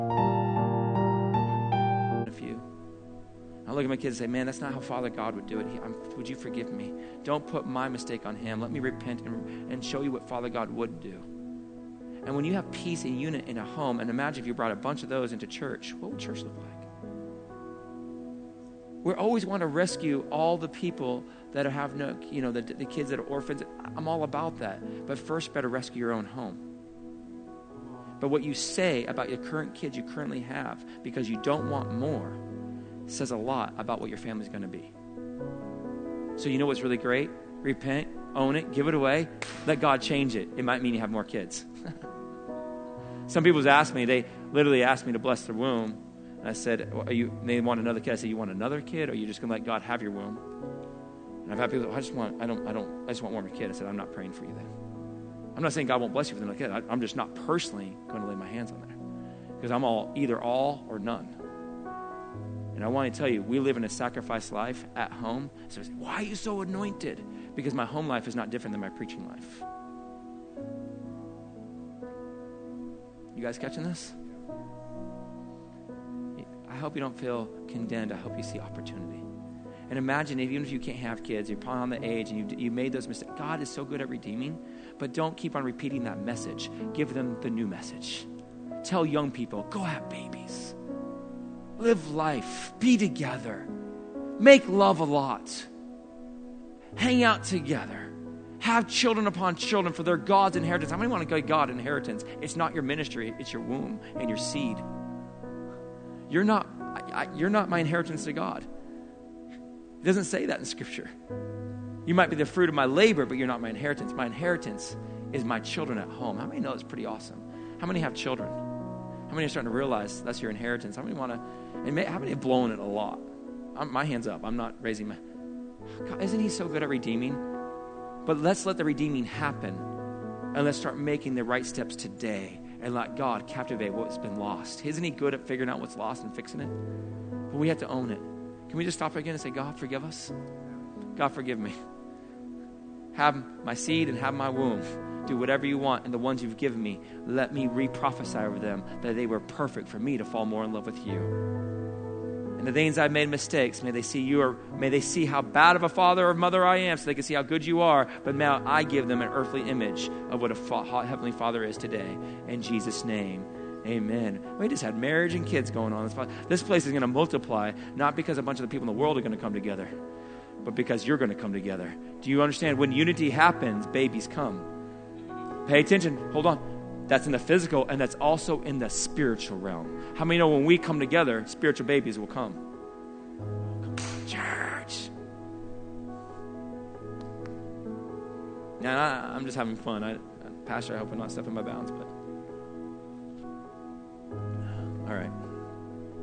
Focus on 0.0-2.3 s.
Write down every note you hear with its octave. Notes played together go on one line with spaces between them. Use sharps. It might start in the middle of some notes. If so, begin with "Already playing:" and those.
Already playing: A#2 F5
A#5
G3 A5
A#2 A5
G3 A#5
A#2 A5
G3 G5
A#2